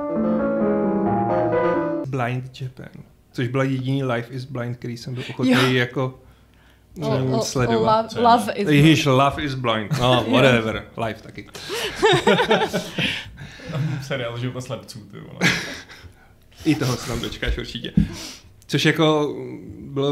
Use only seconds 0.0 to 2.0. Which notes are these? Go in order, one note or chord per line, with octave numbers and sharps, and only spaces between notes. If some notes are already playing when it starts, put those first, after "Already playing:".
Already playing: D4
E3
A3
F3
E3 C#4
G#3
G3
A#2
F3 D#4
E3
F3 B4
F3
E3 D4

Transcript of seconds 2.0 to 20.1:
Blind Japan. Což byla jediný Life is Blind, který jsem byl ochotný Jo. jako O- o- sledovat. o love, love is Ježíš, Love is Blind. No, whatever. Life taky. Seriál života slepců, ty vole. I toho se tam dočkáš určitě. Což jako bylo